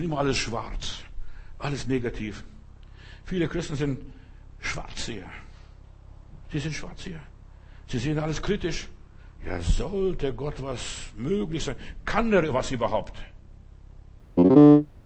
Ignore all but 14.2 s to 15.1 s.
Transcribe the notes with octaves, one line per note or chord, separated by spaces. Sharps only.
F2
F#2
C3
D3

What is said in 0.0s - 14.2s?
immer alles schwarz, alles negativ. Viele Christen sind Schwarzseher. Sie sind Schwarzseher. Sie sehen alles kritisch. Ja, sollte Gott was möglich sein? Kann er was überhaupt?